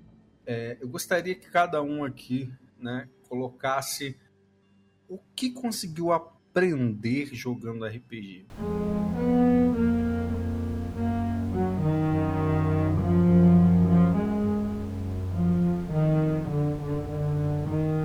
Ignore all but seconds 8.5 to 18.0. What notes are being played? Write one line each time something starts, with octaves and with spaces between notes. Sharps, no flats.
F2 G#3
B3
F2 A#3
A#3
F#2 A#3
F#3
D#3
F#2
F3
F#2
F3
G#3
F#2
F3
F2
D#3
D3
F#2 D3
D3
D#3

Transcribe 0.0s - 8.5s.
É, eu gostaria que cada um aqui né, colocasse o que conseguiu aprender jogando RPG.